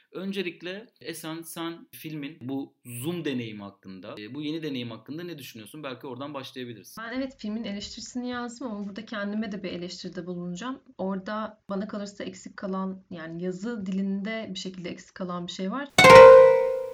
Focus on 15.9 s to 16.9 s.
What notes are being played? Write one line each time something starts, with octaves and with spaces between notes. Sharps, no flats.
F#5
C5
A#4
B4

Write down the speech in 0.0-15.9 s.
Öncelikle Esen sen filmin bu Zoom deneyimi hakkında, e, bu yeni deneyim hakkında ne düşünüyorsun? Belki oradan başlayabiliriz. Ben evet filmin eleştirisini yazdım ama burada kendime de bir eleştiride bulunacağım. Orada bana kalırsa kalan yani yazı dilinde bir şekilde eksik kalan bir şey var.